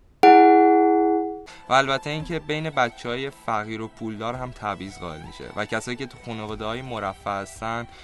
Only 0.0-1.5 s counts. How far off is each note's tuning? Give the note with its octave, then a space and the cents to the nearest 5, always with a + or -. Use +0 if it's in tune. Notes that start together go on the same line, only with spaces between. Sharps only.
E4 +0 G#4 +0 F#5 +0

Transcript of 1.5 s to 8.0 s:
و البته اینکه بین بچه های فقیر و پولدار هم تبعیض قائل میشه و کسایی که تو خانواده های مرفه هستن